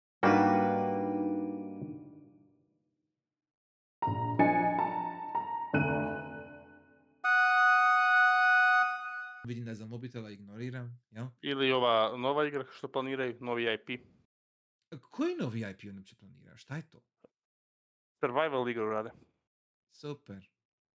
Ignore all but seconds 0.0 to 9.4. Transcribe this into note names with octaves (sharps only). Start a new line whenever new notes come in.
G#2 G3 A#3 D4 D#4 F#4 B4 G5
A#1 A#5
F3 D4 D#5 G#5 A6 C#7
A5 A#5
A#5
F1 D2 F#6 D#7
F#5 D#6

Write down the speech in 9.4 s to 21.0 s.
vidim da je za mobitela, ignoriram, jel? Ili ova nova igra što planiraju, novi IP. Koji novi IP oni uopće planira? Šta je to? Survival igru rade. Super.